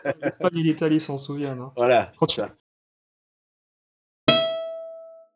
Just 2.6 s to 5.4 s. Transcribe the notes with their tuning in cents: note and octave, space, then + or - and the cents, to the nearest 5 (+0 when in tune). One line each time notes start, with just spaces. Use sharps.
E5 -10